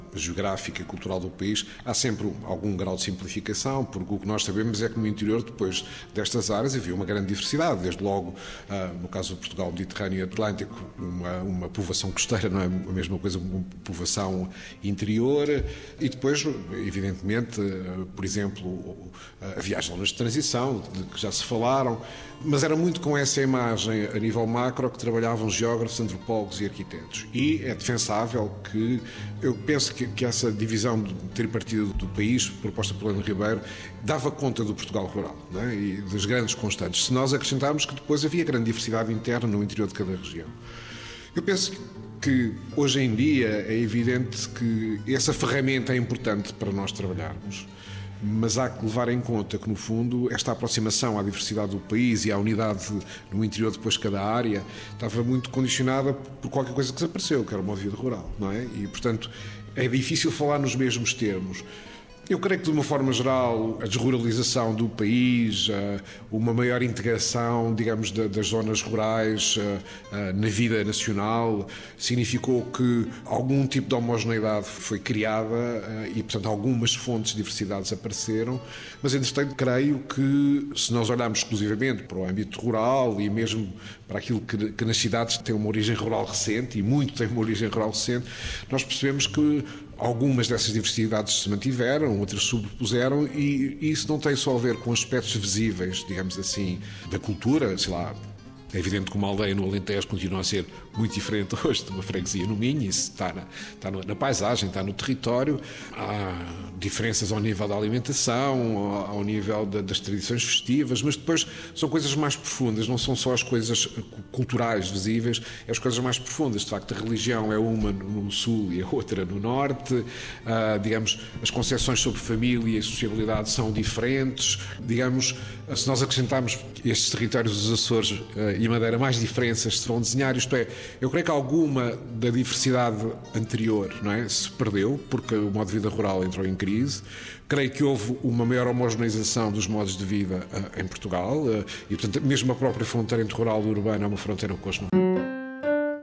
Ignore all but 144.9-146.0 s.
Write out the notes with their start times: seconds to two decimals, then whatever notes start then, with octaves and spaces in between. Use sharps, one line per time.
144.92 F#3
145.16 C4
145.63 D4